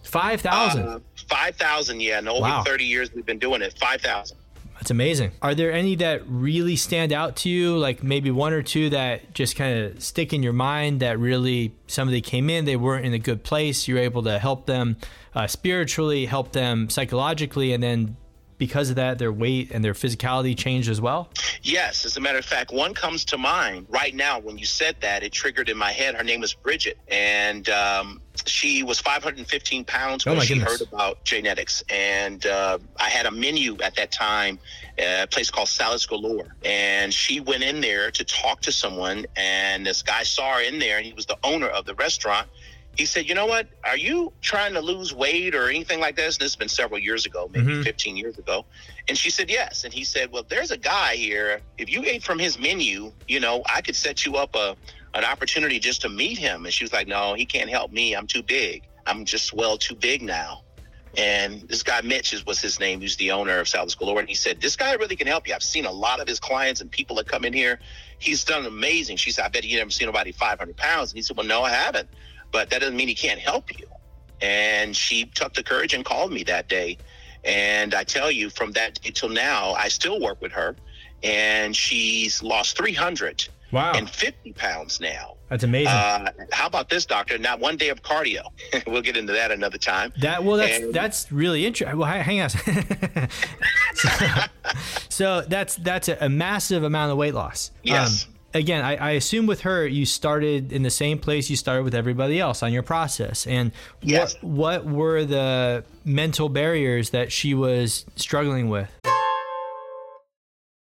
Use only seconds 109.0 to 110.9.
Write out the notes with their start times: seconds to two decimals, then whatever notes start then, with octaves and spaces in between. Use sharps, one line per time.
109.04 A4 C5 C#5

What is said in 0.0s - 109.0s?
Five thousand. Uh, five thousand. Yeah, in over Wow. thirty years we've been doing it. Five thousand. That's amazing. Are there any that really stand out to you? Like maybe one or two that just kind of stick in your mind that really somebody came in, they weren't in a good place. You're able to help them uh, spiritually, help them psychologically, and then because of that, their weight and their physicality changed as well. Yes, as a matter of fact, one comes to mind right now. When you said that, it triggered in my head. Her name is Bridget, and um, she was 515 pounds Oh, when my she goodness. heard about J-Netics. And uh, I had a menu at that time, a place called Salads Galore, and she went in there to talk to someone, and this guy saw her in there, and he was the owner of the restaurant. He said, "You know what? Are you trying to lose weight or anything like this?" This has been several years ago, maybe Mhm. 15 years ago. And she said, "Yes." And he said, "Well, there's a guy here. If you ate from his menu, you know, I could set you up a an opportunity just to meet him." And she was like, "No, he can't help me. I'm too big. I'm just well too big now." And this guy Mitch is was his name, who's the owner of Salads Galore, and he said, "This guy really can help you. I've seen a lot of his clients and people that come in here. He's done amazing." She said, "I bet you never seen nobody 500 pounds." And he said, "Well, no, I haven't, but that doesn't mean he can't help you." And she took the courage and called me that day. And I tell you, from that day till now, I still work with her, and she's lost 300 Wow, and 50 pounds now. that's amazing. Uh, how about this, doctor? Not one day of cardio. we'll get into that another time. That well, that's And- that's really interesting. Well, hang on. so, so that's that's a, a massive amount of weight loss. Yes. Um, again, I, I assume with her, you started in the same place you started with everybody else on your process. And Yes. what what were the mental barriers that she was struggling with?